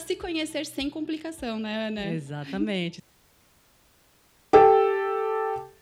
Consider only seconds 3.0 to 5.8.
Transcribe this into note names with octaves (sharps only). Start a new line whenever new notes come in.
G4 A4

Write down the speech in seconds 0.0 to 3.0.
se conhecer sem complicação, né, Ana? Exatamente,